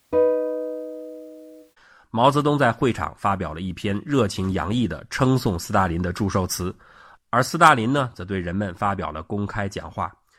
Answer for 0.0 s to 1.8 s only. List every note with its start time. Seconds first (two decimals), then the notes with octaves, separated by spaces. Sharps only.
0.13 D#4 B4